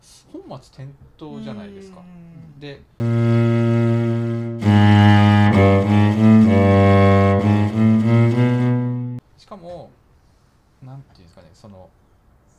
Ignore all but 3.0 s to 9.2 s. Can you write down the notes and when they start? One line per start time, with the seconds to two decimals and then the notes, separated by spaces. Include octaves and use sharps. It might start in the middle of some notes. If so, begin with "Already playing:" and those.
Already playing: A#2
4.62 G#2
5.55 G2
5.87 G#2
6.18 A2
6.48 G2
7.42 G#2
7.73 A2
8.04 A#2
8.35 B2